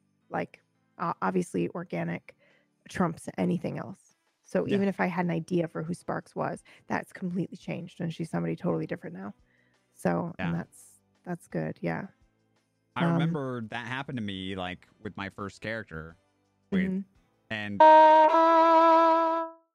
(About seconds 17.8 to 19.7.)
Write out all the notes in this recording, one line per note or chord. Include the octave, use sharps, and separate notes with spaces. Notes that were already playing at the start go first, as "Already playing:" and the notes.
Already playing: D#4
E4